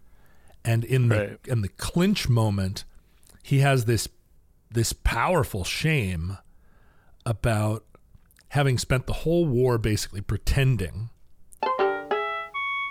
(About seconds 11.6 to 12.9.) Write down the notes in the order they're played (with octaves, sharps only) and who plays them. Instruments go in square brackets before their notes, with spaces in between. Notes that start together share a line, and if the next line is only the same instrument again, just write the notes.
[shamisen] C5 A5
[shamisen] D3 G4 A4 [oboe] A#4
[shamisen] G#4 [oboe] E5
[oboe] C#6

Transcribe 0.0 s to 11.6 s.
and in the Right. in the clinch moment, he has this this powerful shame about having spent the whole war basically pretending